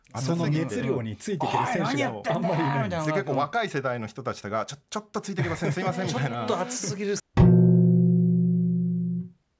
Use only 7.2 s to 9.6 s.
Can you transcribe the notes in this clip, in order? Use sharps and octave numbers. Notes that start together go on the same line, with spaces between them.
B2 F3